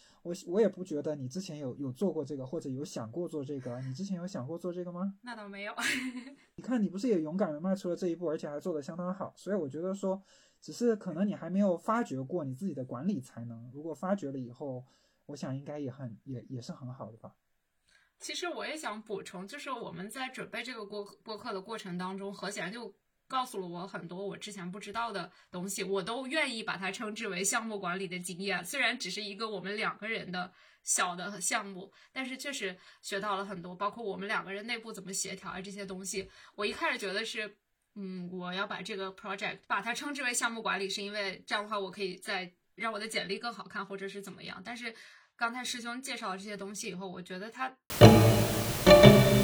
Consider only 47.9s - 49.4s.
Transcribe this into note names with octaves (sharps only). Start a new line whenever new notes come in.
A1 A2 G#5
F3 C#4 D5
C3 G#3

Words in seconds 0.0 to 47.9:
我我也不觉得你之前有有做过这个，或者有想过做这个。你之前有想过做这个吗？那倒没有。你看，你不是也勇敢的迈出了这一步，而且还做得相当好。所以我觉得说，只是可能你还没有发掘过你自己的管理才能。如果发掘了以后，我想应该也很也也是很好的吧。其实我也想补充，就是我们在准备这个播播客的过程当中，何贤就告诉了我很多我之前不知道的东西，我都愿意把它称之为项目管理的经验。虽然只是一个我们两个人的小的项目，但是确实学到了很多，包括我们两个人内部怎么协调啊这些东西。我一开始觉得是，嗯，我要把这个 project 把它称之为项目管理，是因为这样的话我可以再让我的简历更好看，或者是怎么样。但是刚才师兄介绍了这些东西以后，我觉得他。